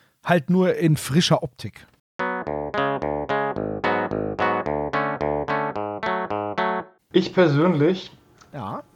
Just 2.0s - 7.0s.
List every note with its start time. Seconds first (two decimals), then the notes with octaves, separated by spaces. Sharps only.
2.19 F#3 B3
2.47 D2
2.74 C#3 G#3
3.02 D2
3.29 C#3 G#3
3.56 G#1
3.84 G#2 F#3 B3 F#4
4.11 G#1
4.39 G#2 F#3 B3 F#4
4.66 D2
4.93 D3 A3 C#4
5.21 D2
5.48 D3 A3 C#4
5.76 G#2
6.03 F#3 A3
6.30 G#2
6.58 F#3 A3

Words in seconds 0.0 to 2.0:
halt nur in frischer Optik.